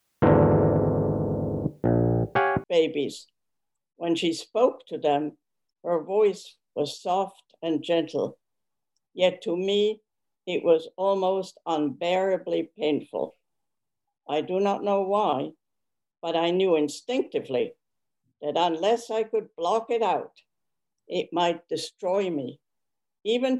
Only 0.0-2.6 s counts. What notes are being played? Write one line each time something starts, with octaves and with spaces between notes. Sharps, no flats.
G#1 E2 D3 A#3
A#1
G4 C#5 F5 F#5 G#5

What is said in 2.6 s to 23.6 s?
babies. When she spoke to them, her voice was soft and gentle. Yet to me, it was almost unbearably painful. I do not know why, but I knew instinctively that unless I could block it out, it might destroy me. Even